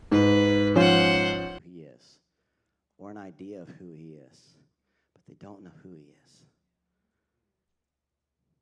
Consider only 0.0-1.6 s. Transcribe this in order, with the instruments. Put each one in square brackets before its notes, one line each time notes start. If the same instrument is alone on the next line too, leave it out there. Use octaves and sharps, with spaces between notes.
[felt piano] G#2 [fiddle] B4
[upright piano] F3 C#4 [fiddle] C5 F#5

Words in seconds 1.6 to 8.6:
He is or an idea of who He is, they don't know who He is.